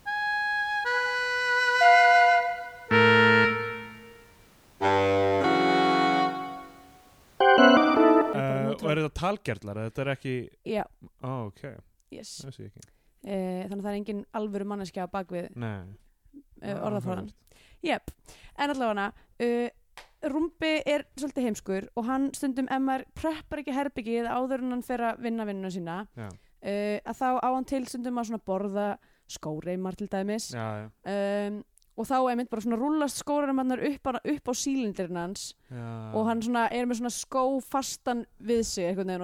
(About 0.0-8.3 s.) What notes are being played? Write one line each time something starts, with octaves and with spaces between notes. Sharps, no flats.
G#5
B4
F5
A2 A3 A#4
G2
C#3 E3 F#3 F#4
G4 C5 F#5 G5
B3 C#4 C5 E5 F#5 F#6
D#4 D6
D#4 E4 A4